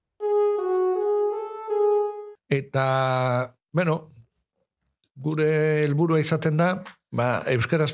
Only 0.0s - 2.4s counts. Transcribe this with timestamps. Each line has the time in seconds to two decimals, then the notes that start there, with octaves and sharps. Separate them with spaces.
0.21 G#4
0.58 F#4
0.95 G#4
1.32 A4
1.70 G#4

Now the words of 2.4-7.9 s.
Eta, bueno, gure helburua izaten da, ba, euskaraz